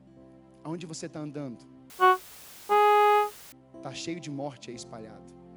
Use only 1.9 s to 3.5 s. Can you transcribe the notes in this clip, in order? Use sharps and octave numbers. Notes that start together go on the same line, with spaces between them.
F#4
G#4